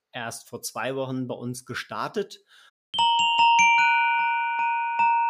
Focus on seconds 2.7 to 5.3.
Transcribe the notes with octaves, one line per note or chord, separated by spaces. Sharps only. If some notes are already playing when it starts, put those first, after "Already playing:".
G7
A#5 F#7
F7
A#5 F7
D7
F#6 D#7
A#5
A#5 D#7
A#5 E7